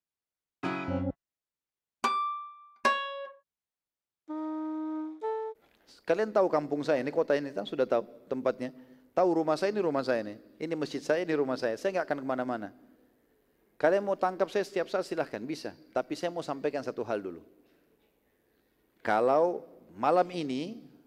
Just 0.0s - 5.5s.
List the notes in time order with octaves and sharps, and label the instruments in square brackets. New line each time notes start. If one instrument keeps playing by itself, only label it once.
[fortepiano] C#3 F#3 E4 [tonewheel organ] D#6
[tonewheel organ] F#2 C4 C#4
[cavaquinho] D6
C#5
[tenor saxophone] D#4
A4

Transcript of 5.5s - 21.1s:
Kalian tahu kampung saya, ini kota ini, sudah tahu tempatnya. Tahu rumah saya, ini rumah saya ini. Ini masjid saya, ini rumah saya. Saya nggak akan ke mana-mana. Kalian mau tangkap saya setiap saat silahkan, bisa. Tapi saya mau sampaikan satu hal dulu. Kalau malam ini,